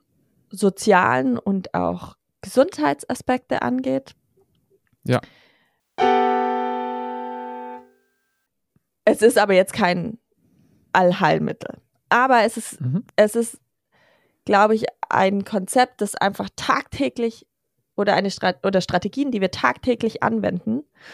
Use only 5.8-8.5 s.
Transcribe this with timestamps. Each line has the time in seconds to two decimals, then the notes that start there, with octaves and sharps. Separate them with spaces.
5.98 B3 G4 A4 F#5 G5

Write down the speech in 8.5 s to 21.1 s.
Es ist aber jetzt kein Allheilmittel. Aber es ist, mhm. es ist, glaube ich, ein Konzept, das einfach tagtäglich oder eine Strat oder Strategien, die wir tagtäglich anwenden.